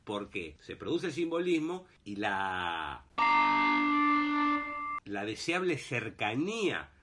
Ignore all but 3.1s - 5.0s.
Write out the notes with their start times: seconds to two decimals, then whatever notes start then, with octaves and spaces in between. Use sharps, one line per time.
3.18 D4 A#5 D6 C7